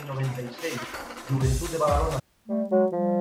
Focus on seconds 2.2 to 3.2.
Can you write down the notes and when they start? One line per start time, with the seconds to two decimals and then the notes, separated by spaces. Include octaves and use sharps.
2.48 G3 A3
2.70 F#3 G#3
2.92 F3 G3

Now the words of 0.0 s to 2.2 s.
96, Juventud de Badalona